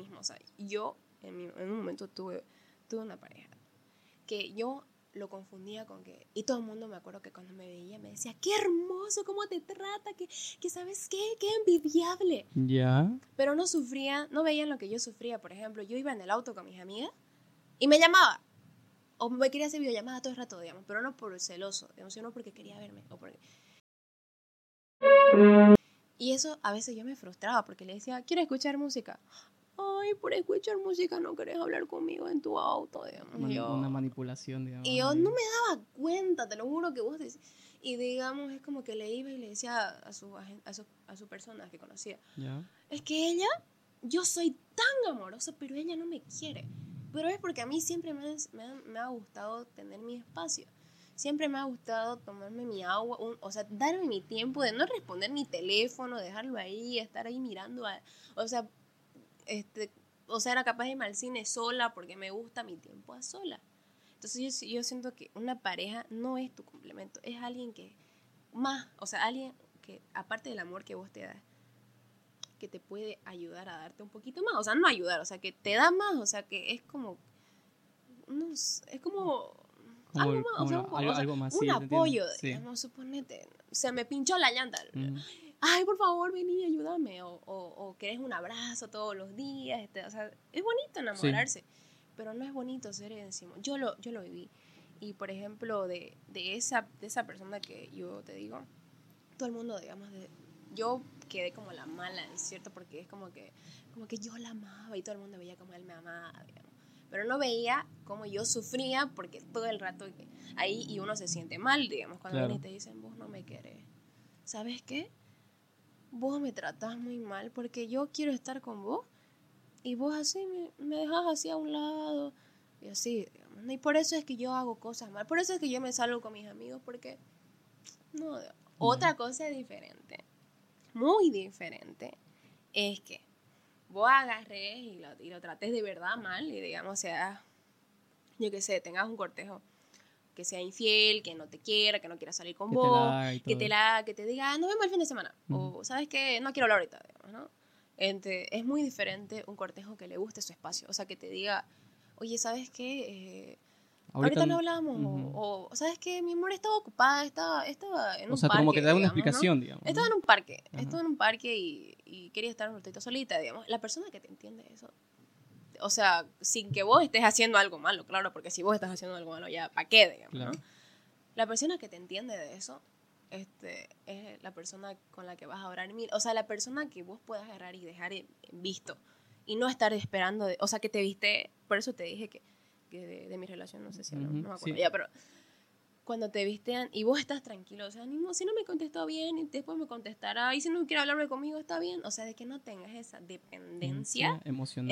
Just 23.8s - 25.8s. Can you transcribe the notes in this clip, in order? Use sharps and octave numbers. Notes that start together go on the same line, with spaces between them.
C#5
G#3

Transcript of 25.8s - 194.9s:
Y eso a veces yo me frustraba porque le decía, quiero escuchar música. Ay, por escuchar música no querés hablar conmigo en tu auto, digamos. Yo- una manipulación, digamos. y yo no me daba cuenta, te lo juro que vos decís. Y digamos, es como que le iba y le decía a su, a su, a su persona que conocía, Ya, es que ella, yo soy tan amorosa, pero ella no me quiere. Pero es porque a mí siempre me, ha- me, me ha gustado tener mi espacio. Siempre me ha gustado tomarme mi agua, un- o sea, darme mi tiempo de no responder mi teléfono, dejarlo ahí, estar ahí mirando a... O sea, este, o sea, era capaz de irme al cine sola porque me gusta mi tiempo a sola. Entonces yo, yo siento que una pareja no es tu complemento, es alguien que más, o sea, alguien que, aparte del amor que vos te das, que te puede ayudar a darte un poquito más. O sea, no ayudar, o sea, que te da más, o sea, que es como. No sé, es como. Como algo más, o sea, como- algo- o sea, algo más, sí, un entiendo. apoyo, Sí. digamos, suponete. Se me pinchó la llanta. Ujú. Ay, por favor, vení, ayúdame. O, o, o querés un abrazo todos los días. Este, o sea, es bonito enamorarse, pero no es bonito ser encima. Yo lo, yo lo viví. Y, por ejemplo, de, de, esa, de esa persona que yo te digo, todo el mundo, digamos, de, yo quedé como la mala, ¿es cierto? Porque es como que, como que yo la amaba y todo el mundo veía como él me amaba, digamos. Pero no veía cómo yo sufría porque todo el rato ahí y uno se siente mal, digamos, cuando Claro. vienen y te dicen, vos no me querés. ¿Sabes qué? Vos me tratás muy mal porque yo quiero estar con vos y vos así me, me dejas así a un lado y así, digamos. Y por eso es que yo hago cosas mal, por eso es que yo me salgo con mis amigos porque no, otra cosa diferente, muy diferente, es que vos agarres y lo, y lo trates de verdad mal y digamos, sea, yo qué sé, tengas un cortejo que sea infiel, que no te quiera, que no quiera salir con Que te vos, y que te la que te diga, "Ah, nos vemos el fin de semana, Ujú. o sabes que no quiero hablar ahorita, digamos, ¿no? Ente- es muy diferente un cortejo que le guste su espacio, o sea, que te diga, oye, ¿sabes qué? Eh, ahorita, no hablamos, o- Ujú. o, ¿sabes qué? Mi amor estaba ocupada, estaba, estaba en un O sea, parque. como que te da una digamos, ¿no? explicación, digamos. ¿no? Estaba en un parque, Ajá. estaba en un parque y, y quería estar un ratito solita, digamos. La persona que te entiende eso, o sea, sin que vos estés haciendo algo malo, claro, porque si vos estás haciendo algo malo, ya, ¿para qué, digamos, Claro. no? La persona que te entiende de eso este, es la persona con la que vas a orar mil. O sea, la persona que vos puedas agarrar y dejar en, visto y no estar esperando, de- o sea, que te viste, por eso te dije que, que de, de mi relación, no sé si hablamos, Ujú, no me acuerdo sí. ya, pero cuando te vistean y vos estás tranquilo, o sea, ni si no me contestó bien y después me contestará y si no quiere hablarme conmigo está bien, o sea, de que no tengas esa dependencia Sí, emocional.